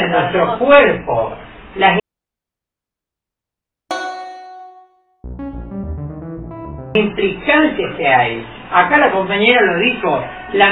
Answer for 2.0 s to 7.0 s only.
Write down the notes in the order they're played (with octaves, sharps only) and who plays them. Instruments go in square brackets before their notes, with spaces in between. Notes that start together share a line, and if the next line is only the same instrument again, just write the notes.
[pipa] F#4
[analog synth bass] B1
C#4
A#1
G3
D#2
D3
D#3
E3
A#1
E4
D2
C3